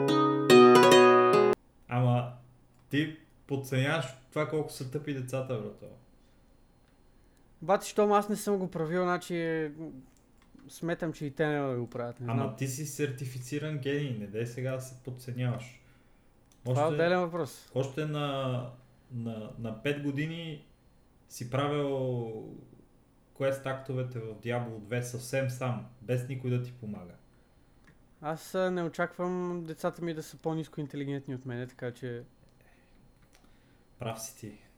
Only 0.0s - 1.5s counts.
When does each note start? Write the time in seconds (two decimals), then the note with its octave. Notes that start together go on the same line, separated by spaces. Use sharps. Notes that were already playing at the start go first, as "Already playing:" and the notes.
Already playing: C#3 B4
0.08 D#4
0.50 B2 D#5
0.75 B4
0.83 C#5
0.91 B2 D#5
1.33 G#3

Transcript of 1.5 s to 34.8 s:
ама ти подценяваш това колко са тъпи децата, брато. Бати, щом аз не съм го правил, значи сметам, че и те да го правят. Не Ама ти си сертифициран гений, не дай сега да се подценяваш. Това е отделен въпрос. Още на, на, на 5 години си правил квест актовете в Diablo 2 съвсем сам, без никой да ти помага. Аз не очаквам децата ми да са по-низко интелигентни от мене, така че Прав си ти.